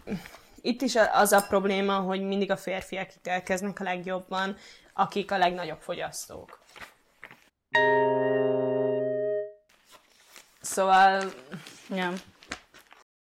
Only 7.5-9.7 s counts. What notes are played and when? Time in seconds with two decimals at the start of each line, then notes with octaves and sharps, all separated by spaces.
7.75 C3 G#4 D#5 A#5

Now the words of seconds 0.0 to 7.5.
Itt is az a probléma, hogy mindig a férfiak ítélkeznek a legjobban, akik a legnagyobb fogyasztók.